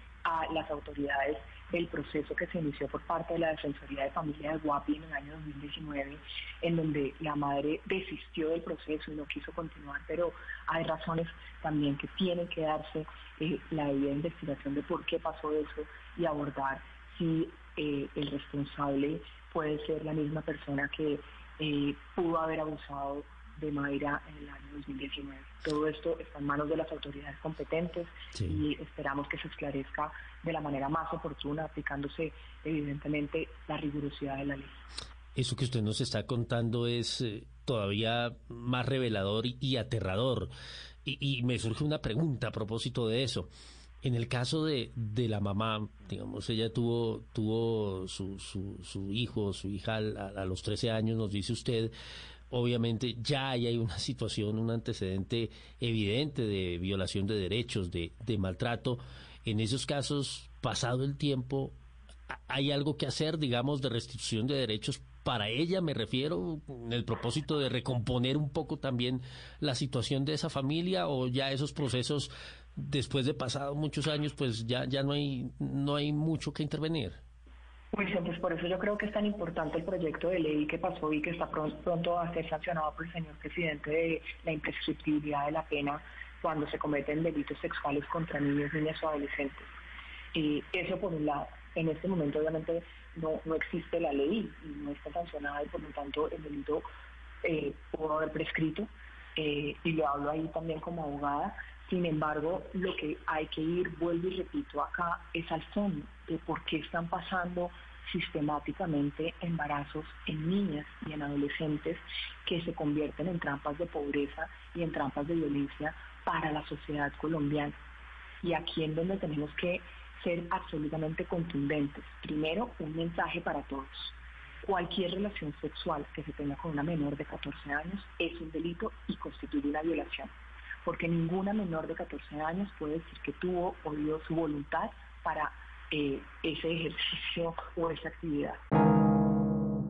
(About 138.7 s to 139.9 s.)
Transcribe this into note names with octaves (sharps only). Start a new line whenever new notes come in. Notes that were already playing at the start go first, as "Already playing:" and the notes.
C#2 D#3 E3 F5 G#5 A#5